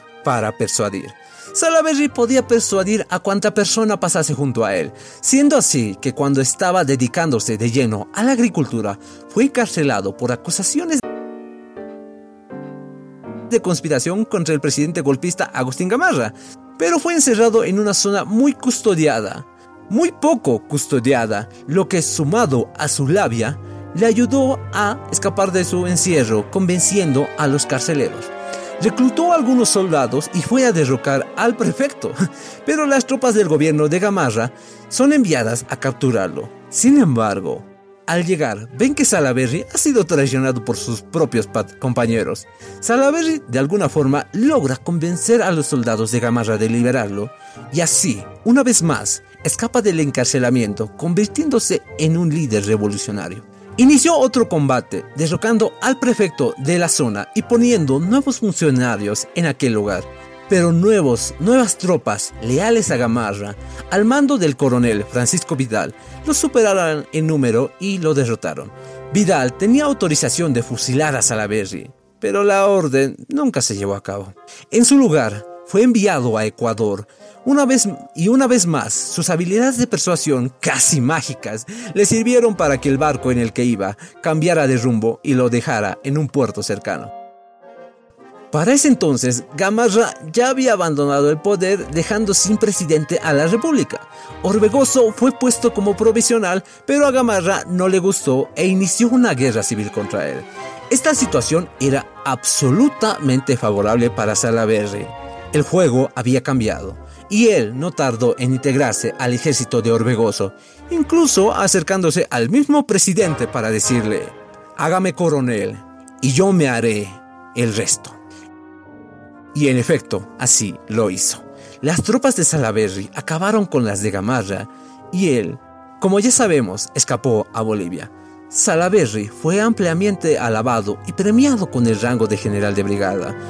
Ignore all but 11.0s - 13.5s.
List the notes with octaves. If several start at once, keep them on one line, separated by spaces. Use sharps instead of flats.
A#3 D4 F#4 A4 D#5
A3 D4 G4 D5
D3 G3 C4
A2 F#3 A#3 D#4